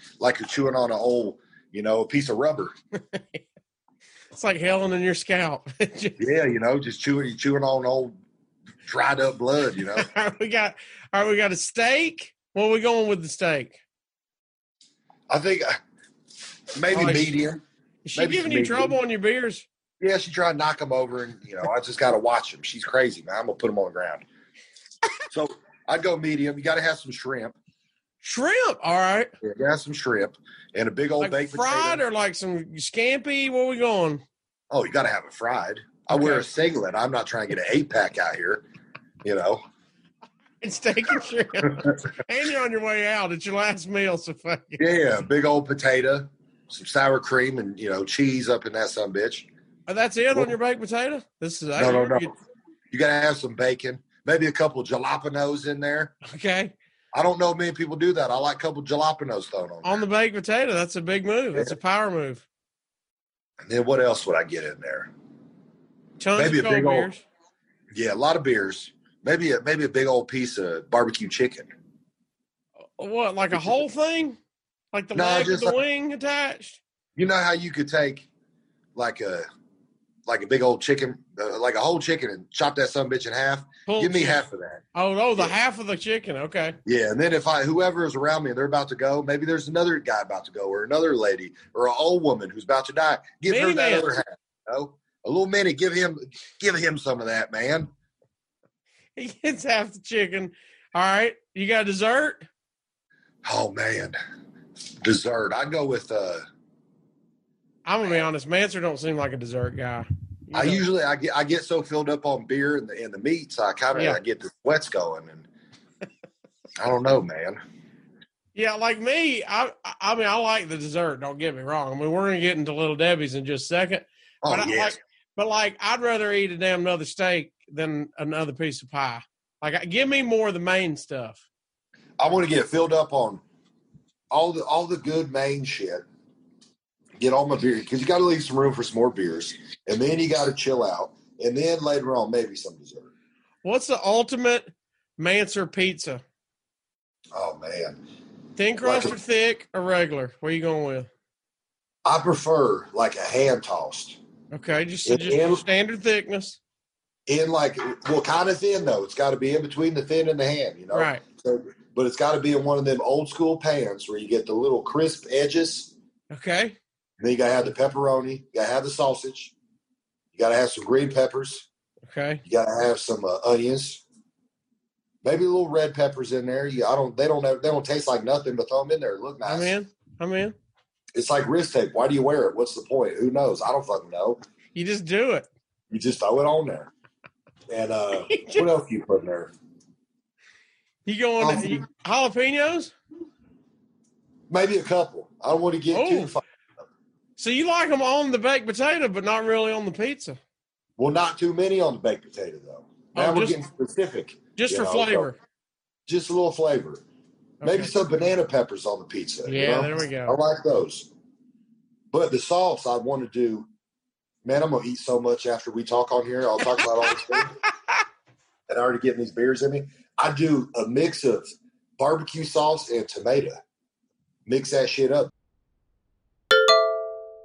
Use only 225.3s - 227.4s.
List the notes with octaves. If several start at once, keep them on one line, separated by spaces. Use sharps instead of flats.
A4 C5 F6 A6
E5 D6